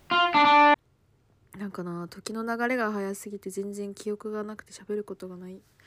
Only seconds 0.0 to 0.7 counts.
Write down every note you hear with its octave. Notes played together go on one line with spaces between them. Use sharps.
F4
D4
D4